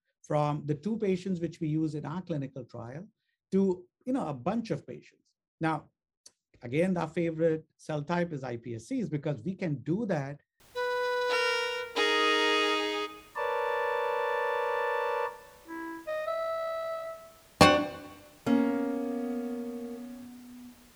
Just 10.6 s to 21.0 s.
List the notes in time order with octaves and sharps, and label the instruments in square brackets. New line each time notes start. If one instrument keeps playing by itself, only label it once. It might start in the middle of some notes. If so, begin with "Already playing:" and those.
[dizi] B4
[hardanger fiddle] A#4
[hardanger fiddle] D#4 G#4 [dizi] A#4
[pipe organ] A#4 B4 C#5 D5 A5
[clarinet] E4
D#5
E5
[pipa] C4 F#4 F#5 [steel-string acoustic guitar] D4
[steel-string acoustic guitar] A#3 [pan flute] B3 [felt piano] C#4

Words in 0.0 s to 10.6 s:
from the two patients which we use in our clinical trial to, you know, a bunch of patients? Now, again, our favorite cell type is iPSCs because we can do that